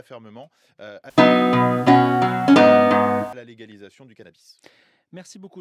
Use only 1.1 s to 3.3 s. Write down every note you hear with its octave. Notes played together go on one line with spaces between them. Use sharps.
F#3 B3 D#4
B2
B2 C#4 F#4
F#3
C#4
G#2 B3 D#4
G#2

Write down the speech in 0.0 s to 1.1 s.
fermement à